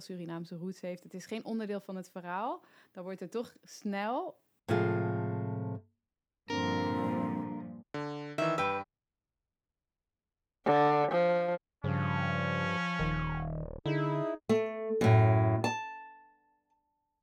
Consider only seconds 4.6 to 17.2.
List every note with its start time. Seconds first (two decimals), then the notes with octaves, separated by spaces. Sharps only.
4.68 A2 C3 F3 G#3 F4 G#4
6.50 G2 A#2 D3 F3 C4 A#4
7.94 D3
8.38 D#3 E3 E5
8.58 G2 B4 G5 E6
10.65 D3
11.11 F3
11.84 G2 C#3 F3 C#4
12.99 D#1 D#3
13.86 D3 D#4 E4 G#4
14.49 A3
15.01 F#2 A2
15.64 A5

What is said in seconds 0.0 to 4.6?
Surinaamse roots heeft. Het is geen onderdeel van het verhaal. Dan wordt er toch snel,